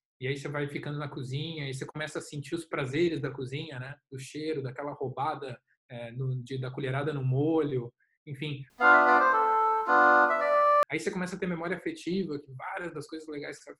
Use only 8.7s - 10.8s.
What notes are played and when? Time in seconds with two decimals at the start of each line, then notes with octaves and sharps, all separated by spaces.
8.79 B3 D4 F4 F5
8.93 E5
9.07 D5
9.20 C5
9.33 A4
9.87 B3 D4 F4
10.30 E5
10.40 D5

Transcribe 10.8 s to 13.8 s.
Aí você começa a ter memória afetiva, que várias das coisas legais que você vai